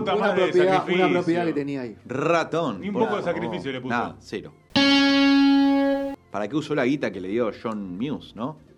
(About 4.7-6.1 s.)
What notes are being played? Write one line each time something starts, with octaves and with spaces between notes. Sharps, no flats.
C#4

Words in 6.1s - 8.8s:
¿Para qué usó la guita que le dio John Muse, no?